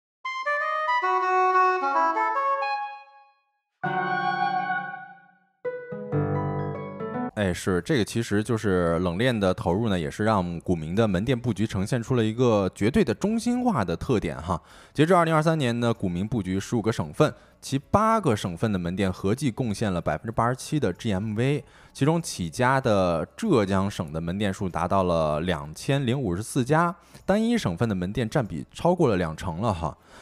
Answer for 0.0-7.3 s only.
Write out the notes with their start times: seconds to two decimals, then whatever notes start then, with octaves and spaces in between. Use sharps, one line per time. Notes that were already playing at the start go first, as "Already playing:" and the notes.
0.25 C6
0.46 D5
0.61 D#5
0.88 B5
1.03 F#4
1.21 F#4
1.54 F#4
1.82 C#4
1.95 E4
2.15 A4
2.35 C#5
2.62 G#5
3.84 D3 F3 F#3 F#5 G5 C#6
5.65 B4
5.91 G#3
6.12 G1
6.35 B5
6.59 G#6
6.75 C#5
7.00 A3
7.14 B3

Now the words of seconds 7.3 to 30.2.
哎，是这个，其实就是冷链的投入呢，也是让古茗的门店布局呈现出了一个绝对的中心化的特点哈。截至二零二三年呢，古茗布局十五个省份，其八个省份的门店合计贡献了百分之八十七的 GMV，其中起家的浙江省的门店数达到了两千零五十四家，单一省份的门店占比超过了两成了哈。